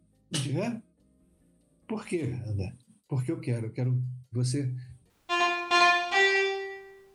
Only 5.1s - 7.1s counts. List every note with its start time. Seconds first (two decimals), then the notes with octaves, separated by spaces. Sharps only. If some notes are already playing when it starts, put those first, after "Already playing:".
5.30 F4
5.71 F4
6.12 G4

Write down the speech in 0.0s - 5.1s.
Eu disse, é? Por quê, André? Porque eu quero, eu quero você